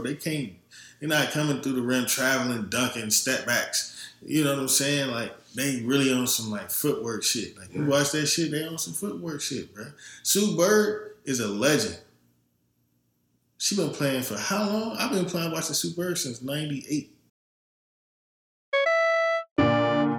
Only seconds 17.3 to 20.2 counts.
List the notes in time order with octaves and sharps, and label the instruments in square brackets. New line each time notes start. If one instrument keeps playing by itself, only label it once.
[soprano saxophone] C#5
E5
[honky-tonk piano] A#2 D3 [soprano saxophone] D5